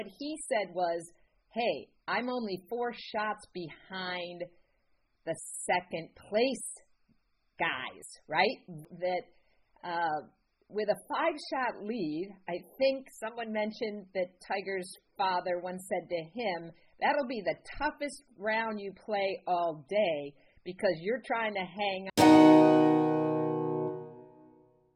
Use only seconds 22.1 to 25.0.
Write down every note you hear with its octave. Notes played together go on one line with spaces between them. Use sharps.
B2 D#3 F#4 D#5 F#5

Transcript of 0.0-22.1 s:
he said was, hey, I'm only four shots behind the second place guys, right? That uh, with a five shot lead, I think someone mentioned that Tiger's father once said to him, That'll be the toughest round you play all day because you're trying to hang